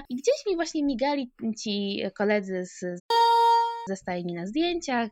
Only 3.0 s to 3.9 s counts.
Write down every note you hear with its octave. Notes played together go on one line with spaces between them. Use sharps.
A#4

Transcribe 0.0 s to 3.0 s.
i gdzieś mi właśnie migali ci koledzy z,